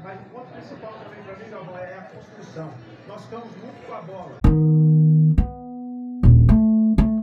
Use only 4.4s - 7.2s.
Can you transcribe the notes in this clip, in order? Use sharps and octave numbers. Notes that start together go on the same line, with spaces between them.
D#3 B3
B3
D#1 A#1
A3
A3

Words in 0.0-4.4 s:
Mas o ponto principal também para mim, Galvão, é a construção. Nós estamos muito com a bola.